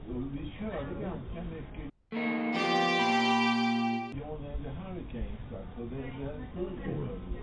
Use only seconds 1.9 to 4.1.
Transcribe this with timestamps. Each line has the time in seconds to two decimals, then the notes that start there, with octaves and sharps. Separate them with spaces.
2.12 A3 A#3 D#4
2.54 F3 B3 F4 G4
2.98 A#2 B5